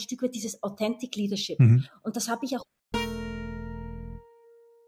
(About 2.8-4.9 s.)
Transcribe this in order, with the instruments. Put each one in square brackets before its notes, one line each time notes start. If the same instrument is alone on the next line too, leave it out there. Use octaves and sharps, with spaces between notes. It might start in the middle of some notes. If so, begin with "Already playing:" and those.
[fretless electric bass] E1 A3 [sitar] A#4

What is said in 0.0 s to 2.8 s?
Stück weit dieses Authentic Leadership. Mhm. Und das habe ich auch